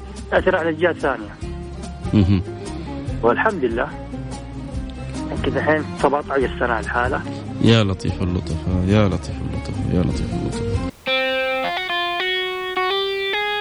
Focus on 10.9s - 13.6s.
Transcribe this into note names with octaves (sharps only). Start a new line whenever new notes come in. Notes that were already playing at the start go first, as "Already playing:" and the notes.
C4
F4
F#4
F4
F#4
F#4
G4
G#4